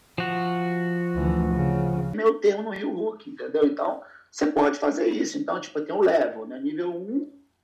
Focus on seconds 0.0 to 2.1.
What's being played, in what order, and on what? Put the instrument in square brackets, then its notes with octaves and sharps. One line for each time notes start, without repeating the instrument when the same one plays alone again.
[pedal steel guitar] F3 F#4
[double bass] D2 E3
C#3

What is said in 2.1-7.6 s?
meio termo no heel hook, entendeu? Então, você pode fazer isso. Então, tipo, tem o level, né? Nível 1